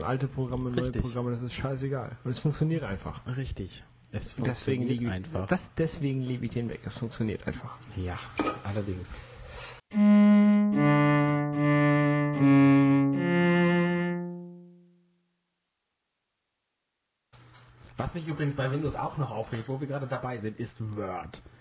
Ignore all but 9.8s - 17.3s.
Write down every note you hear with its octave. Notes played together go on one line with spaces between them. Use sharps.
G#3
D3
D3
C#3
F3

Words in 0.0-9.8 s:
Alte Programme, neue Richtig. Programme, das ist scheißegal. Und es funktioniert einfach. Richtig. Es Deswegen funktioniert liebe ich, einfach. das, deswegen liebe ich den weg. Es funktioniert einfach. Ja, allerdings.